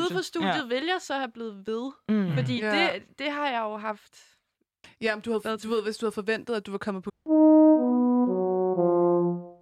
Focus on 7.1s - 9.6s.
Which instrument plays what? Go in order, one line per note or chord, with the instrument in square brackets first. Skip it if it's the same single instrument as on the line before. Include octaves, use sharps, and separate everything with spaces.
[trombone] D#4
B3
F#3
F3